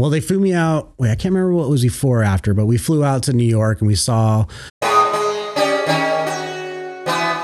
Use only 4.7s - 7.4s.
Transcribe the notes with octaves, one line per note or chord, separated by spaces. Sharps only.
A2 G#3 B3
G#3
C#4 G4 D5
D#3 C#4
F#4
E3 B3 E4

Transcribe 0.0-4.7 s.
Well, they flew me out. Wait, I can't remember what was before or after, but we flew out to New York and we saw